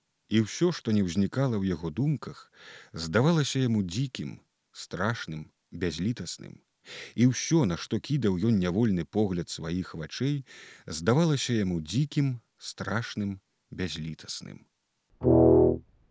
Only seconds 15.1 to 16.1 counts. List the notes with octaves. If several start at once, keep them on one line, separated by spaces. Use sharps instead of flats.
E2 B2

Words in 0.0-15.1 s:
І ўсё, што не ўзнікала ў яго думках, здавалася яму дзікім, страшным, бязлітасным. І ўсё, на што кідаў ён нявольны погляд сваіх вачэй, здавалася яму дзікім, страшным, бязлітасным.